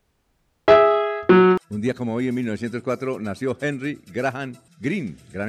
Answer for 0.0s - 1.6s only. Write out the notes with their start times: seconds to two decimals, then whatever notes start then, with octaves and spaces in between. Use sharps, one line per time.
0.68 G#4 E5
1.29 F#3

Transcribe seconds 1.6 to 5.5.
Un día como hoy, en 1904, nació Henry Graham Greene, gran